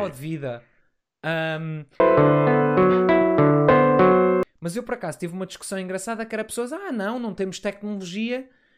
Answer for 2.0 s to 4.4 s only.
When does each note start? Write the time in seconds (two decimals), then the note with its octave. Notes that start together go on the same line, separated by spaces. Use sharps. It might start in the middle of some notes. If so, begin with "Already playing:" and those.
Already playing: F#3 E4 A4 B4 C5
2.17 D3
2.47 B3
2.77 F#3
3.09 E4
3.38 D3
3.68 B3 C5
3.99 F#3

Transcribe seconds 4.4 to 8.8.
mas eu por acaso tive uma discussão engraçada que era pessoas, ah não, não temos tecnologia